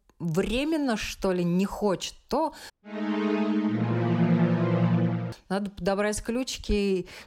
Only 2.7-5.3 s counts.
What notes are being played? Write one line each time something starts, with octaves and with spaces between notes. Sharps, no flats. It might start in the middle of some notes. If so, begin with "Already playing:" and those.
G#3 A3 D#4
A#2 E3 F3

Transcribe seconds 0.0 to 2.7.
временно, что ли, не хочет, то